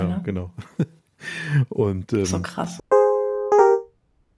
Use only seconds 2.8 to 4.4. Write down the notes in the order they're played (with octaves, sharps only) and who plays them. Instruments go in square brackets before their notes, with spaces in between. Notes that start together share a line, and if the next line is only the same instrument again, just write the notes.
[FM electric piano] G#4 C5
G#4
G4 A#4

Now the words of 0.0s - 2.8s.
Genau, ne? genau. Und, ähm, so krass.